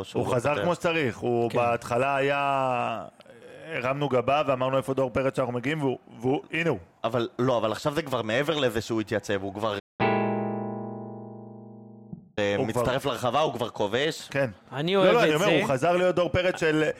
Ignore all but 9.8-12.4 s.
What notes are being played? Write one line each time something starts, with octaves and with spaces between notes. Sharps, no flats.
A#2 G#3 E4 G4 A4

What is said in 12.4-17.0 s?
אה, כבר- מצטרף לרחבה, הוא כבר כובש. כן. אני לא, אוהב לא, אני את אומר, זה. הוא חזר להיות דור פרץ של-